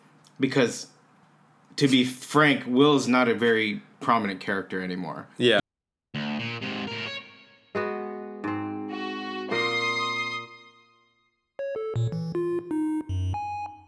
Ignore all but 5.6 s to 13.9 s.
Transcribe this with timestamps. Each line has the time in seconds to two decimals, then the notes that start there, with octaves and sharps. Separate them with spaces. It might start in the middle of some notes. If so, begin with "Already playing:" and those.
6.15 D2
6.39 A#2
6.61 G#2 C3
6.88 A2 A#4
7.08 C#5
7.75 G#3 B3 F#4
8.44 G#2 C4
8.90 F#4
9.51 A#2 A#3 A#4 C6 D#6
11.59 C#5
11.76 A4
11.96 A#2
12.12 E3
12.35 F4
12.71 D#4
13.09 F#2
13.34 G#5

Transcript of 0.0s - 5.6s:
because to be frank will's not a very prominent character anymore Yeah.